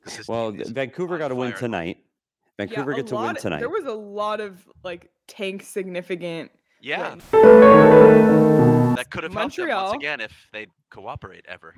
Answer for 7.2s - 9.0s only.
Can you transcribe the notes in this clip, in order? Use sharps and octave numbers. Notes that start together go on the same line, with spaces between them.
A4
A3 B4
C#5
D#3
A4
B4
A3 A4
D#3
B2